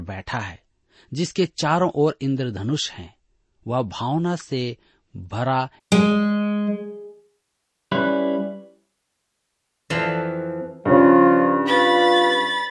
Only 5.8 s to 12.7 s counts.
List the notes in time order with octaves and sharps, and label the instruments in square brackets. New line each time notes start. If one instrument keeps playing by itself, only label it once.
[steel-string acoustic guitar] G#3
[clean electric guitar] G3 C#4 E4 B4
[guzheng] F2 E3 F3 F5 A5 C6
[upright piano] G2 C#3 C#4 [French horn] F3 [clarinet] F4
[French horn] F4 [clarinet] B4 [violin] B5 A6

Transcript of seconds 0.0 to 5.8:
बैठा है, जिसके चारों ओर इंद्रधनुष हैं। वह भावना से भरा